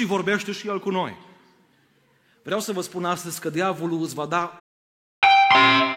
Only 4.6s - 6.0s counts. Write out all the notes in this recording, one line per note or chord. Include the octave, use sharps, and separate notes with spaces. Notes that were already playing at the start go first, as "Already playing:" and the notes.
G5
E5 C6